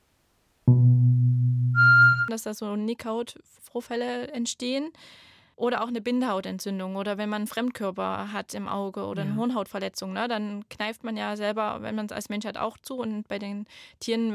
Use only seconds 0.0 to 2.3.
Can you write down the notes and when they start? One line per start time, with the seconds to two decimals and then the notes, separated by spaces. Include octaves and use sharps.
0.68 B2
1.76 F6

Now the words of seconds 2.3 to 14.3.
dass da so Nickhautvorfälle entstehen. Oder auch eine Bindehautentzündung oder wenn man einen Fremdkörper hat im Auge oder eine ja. Hornhautverletzung, ne, dann kneift man ja selber, wenn man es als Mensch hat, auch zu und bei den Tieren